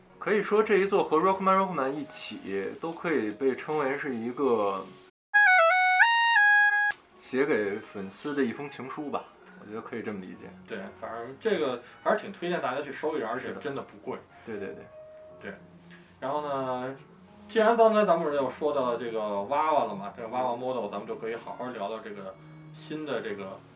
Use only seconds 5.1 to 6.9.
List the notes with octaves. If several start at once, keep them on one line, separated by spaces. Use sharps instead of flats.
G#5
F#5
E5
F#5
A#5
G#5
G#5